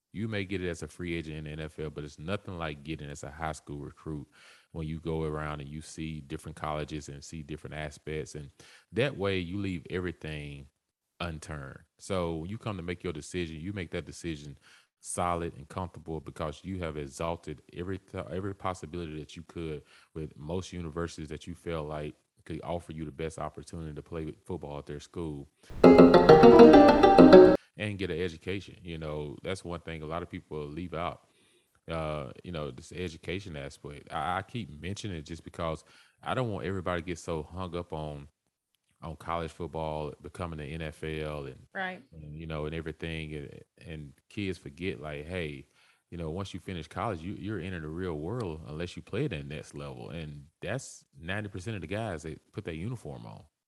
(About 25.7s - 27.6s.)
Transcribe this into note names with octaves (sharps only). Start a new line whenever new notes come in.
F2 G#4
F2
F3
D#3 G4
F#4
A#3
E4
A#3 D#4
D4 G4
D4
G4
F2 D#4
F#3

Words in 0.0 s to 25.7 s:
You may get it as a free agent in the NFL, but it's nothing like getting as a high school recruit when you go around and you see different colleges and see different aspects. And that way you leave everything unturned. So when you come to make your decision, you make that decision solid and comfortable because you have exalted every every possibility that you could with most universities that you feel like could offer you the best opportunity to play football at their school